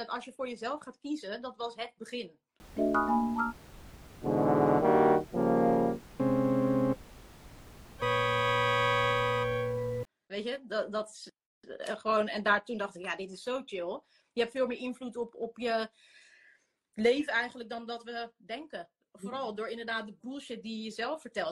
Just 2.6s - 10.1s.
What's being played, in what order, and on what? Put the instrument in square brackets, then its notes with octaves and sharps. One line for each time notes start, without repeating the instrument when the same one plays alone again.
[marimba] A3 D4 F#4 A4 D#5 E5
G#5 B5 C#6 D#6 F6 F#6
A#3 G#5 B5
A5 A#5 D6 E6 F6
[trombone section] E2 G#2 B2 D3
G2 D#3 G3 A#3 F#4
C#3 F3 G3 A#3
[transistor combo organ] C3 G#3 C4 C#4
[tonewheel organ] A#2 B4 [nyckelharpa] C#5 G5 [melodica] B5 D#6